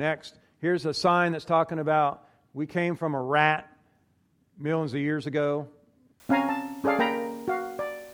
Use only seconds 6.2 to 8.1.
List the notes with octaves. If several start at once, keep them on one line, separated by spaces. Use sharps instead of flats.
C4 C#4 F5 G#5 A#5
A5
C#4 G#4 A4 D5 F5
A#3 A#4 G5 A#5 B5
F#4 F5
D5